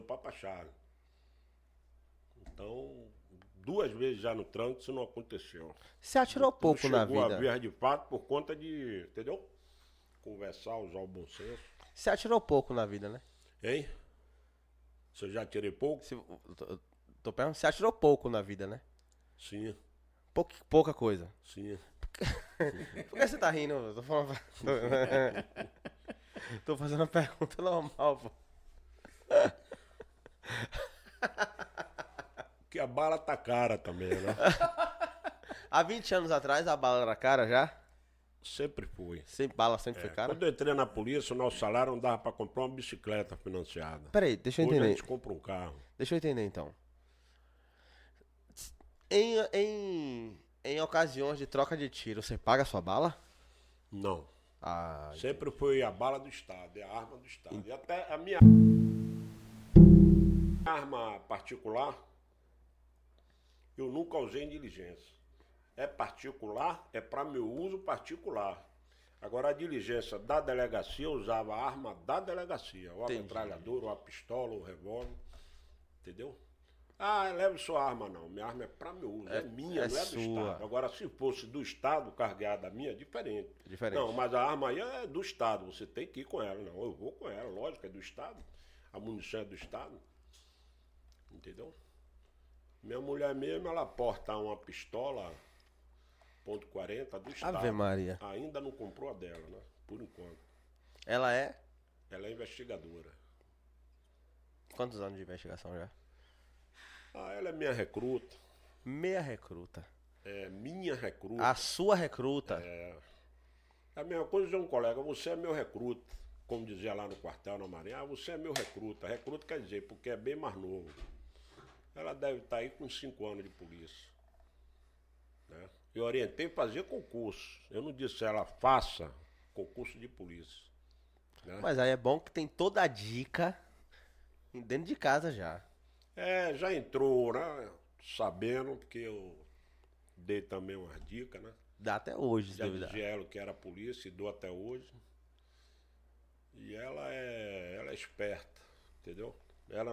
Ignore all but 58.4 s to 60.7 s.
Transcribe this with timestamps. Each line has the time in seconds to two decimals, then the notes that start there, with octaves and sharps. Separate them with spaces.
58.41 A2 E3 A3
59.76 D1 E3 F3 G3